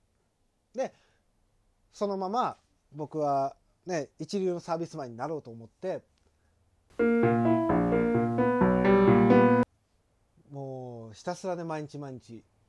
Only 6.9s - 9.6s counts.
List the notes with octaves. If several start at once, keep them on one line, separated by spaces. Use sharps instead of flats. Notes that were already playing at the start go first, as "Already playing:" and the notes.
A#3
A#2
E4
A#1
A#3
A#2
B3
B1
G3
A#2
B3